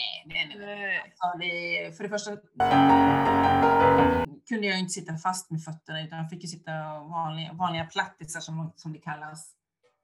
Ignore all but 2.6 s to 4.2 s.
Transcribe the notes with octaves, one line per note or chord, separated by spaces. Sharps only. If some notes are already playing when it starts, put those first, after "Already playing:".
Already playing: F#1 F#5
F#2 C#3 G5
F#1 A#5
F#2 C#3
F#1 A#5
F#2 C#3 G5
F#1 A#4
F#2 C#3 B4
E2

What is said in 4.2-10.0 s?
kunde jag ju inte sitta fast med fötterna utan jag fick ju sitta vanliga, vanliga plattisar som, som det kallas.